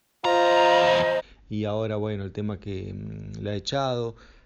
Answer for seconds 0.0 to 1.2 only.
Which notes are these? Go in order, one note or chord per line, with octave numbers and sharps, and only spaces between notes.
E2 F4 C5 D#5 A#5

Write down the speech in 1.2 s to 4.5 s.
y ahora bueno, el tema que mmm, le ha echado,